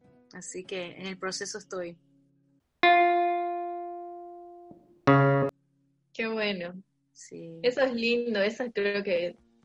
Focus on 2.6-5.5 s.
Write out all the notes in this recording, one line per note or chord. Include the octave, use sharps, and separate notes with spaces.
F4
C#3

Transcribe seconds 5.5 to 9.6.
Qué bueno. Sí. Eso es lindo, eso creo que